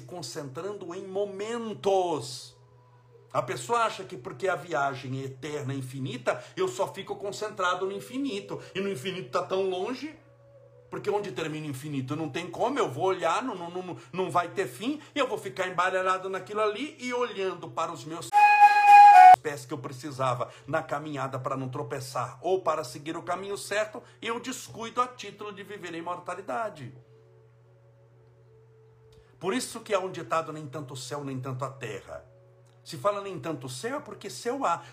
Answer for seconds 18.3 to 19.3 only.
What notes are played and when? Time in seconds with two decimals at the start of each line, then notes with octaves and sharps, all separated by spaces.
18.34 G#5
18.60 G#5
18.87 G#5
19.13 F#5